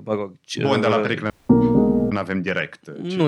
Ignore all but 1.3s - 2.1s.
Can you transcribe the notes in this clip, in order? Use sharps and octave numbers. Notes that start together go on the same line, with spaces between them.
B1 A#3
B2 G#3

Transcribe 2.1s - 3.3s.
nu avem direct. Nu,